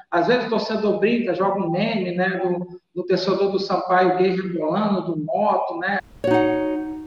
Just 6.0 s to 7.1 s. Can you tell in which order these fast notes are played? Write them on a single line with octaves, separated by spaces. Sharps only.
C#5 F#4 D#4 F#5